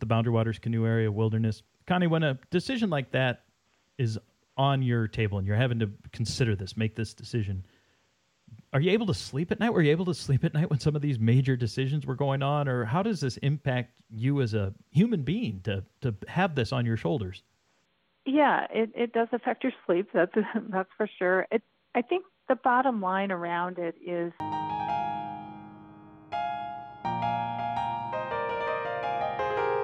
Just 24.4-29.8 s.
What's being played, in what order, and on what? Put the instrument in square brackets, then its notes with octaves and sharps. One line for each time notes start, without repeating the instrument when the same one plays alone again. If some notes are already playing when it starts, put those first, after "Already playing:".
Already playing: [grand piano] G#2 D#3 G5 A#5
G5 A#5
G#5
G5
F5 G#5
F5 G#5
A#2 F3 G5 A#5
F5 G#5
F5 G#5
G5 A#5
C5 D#5
A#4 D5
A#4 D5
D5
C5 D#5
D5 F5
F5 G#5
D#5 G5
G#4 C5
G#4
G4 A#4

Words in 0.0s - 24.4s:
the Boundary Waters Canoe Area Wilderness. Connie, when a decision like that is on your table and you're having to consider this, make this decision, are you able to sleep at night? Were you able to sleep at night when some of these major decisions were going on, or how does this impact you as a human being to to have this on your shoulders? Yeah, it, it does affect your sleep. That's that's for sure. It, I think the bottom line around it is,